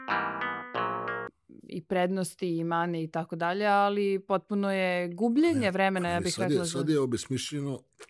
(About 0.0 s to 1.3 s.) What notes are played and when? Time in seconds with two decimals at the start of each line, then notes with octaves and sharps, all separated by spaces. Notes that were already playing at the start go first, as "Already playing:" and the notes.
Already playing: C4
0.08 G#2 E3 G3 A#3
0.41 B3
0.75 A#1 A#2 F#3
1.08 A#3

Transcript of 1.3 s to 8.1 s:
i prednosti i mane i tako dalje, ali potpuno je gubljenje vremena, ja bih sad rekla. Je, sad je obesmišljeno